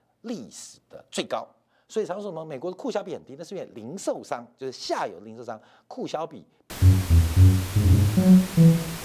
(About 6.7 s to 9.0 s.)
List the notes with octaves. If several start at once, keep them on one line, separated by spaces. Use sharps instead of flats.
F#2
E2
F#2
G#2
F#2
G#2
F#3
E3